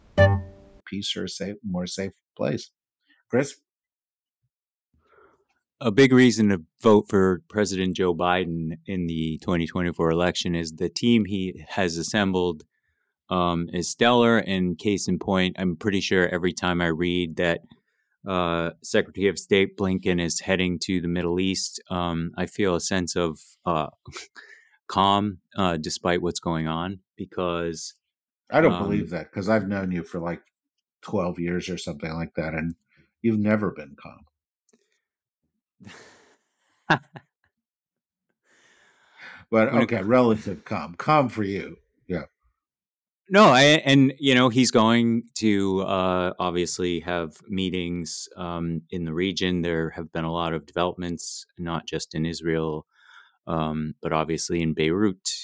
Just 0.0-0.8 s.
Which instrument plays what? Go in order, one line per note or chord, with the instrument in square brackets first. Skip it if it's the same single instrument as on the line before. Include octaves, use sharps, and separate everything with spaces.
[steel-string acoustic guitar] G2 [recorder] D5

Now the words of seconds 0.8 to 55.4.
peace or a safe, more safe place. Chris? a big reason to vote for President Joe Biden in the 2024 election is the team he has assembled um, is stellar. And case in point, I'm pretty sure every time I read that uh, Secretary of State Blinken is heading to the Middle East, um, I feel a sense of uh, calm uh, despite what's going on because I don't um, believe that because I've known you for like 12 years or something like that, and you've never been calm. but okay, relative calm, calm for you. Yeah. No, I, and you know he's going to uh, obviously have meetings um, in the region. There have been a lot of developments, not just in Israel, um, but obviously in Beirut